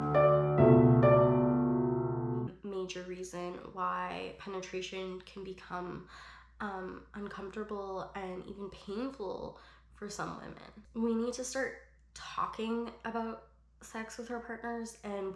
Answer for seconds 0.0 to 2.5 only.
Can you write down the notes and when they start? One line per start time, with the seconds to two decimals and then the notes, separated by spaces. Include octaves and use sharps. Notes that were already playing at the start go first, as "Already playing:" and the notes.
Already playing: D2
0.14 D5
0.58 C#2 B2 A3 E5
1.03 D5